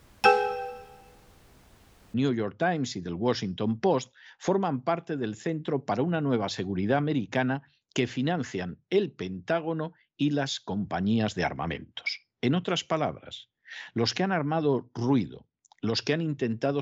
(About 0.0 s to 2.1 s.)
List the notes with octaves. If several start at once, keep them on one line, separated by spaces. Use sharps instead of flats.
G#4 B4 G5 G#5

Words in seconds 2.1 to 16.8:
New York Times y del Washington Post forman parte del Centro para una Nueva Seguridad Americana que financian el Pentágono y las compañías de armamentos. En otras palabras, los que han armado ruido, los que han intentado